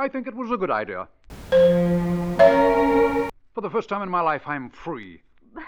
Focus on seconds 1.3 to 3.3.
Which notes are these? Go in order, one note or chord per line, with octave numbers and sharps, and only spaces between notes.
F3 C5
C#4 A#4 C#5 E5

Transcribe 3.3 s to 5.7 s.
For the first time in my life, I'm free.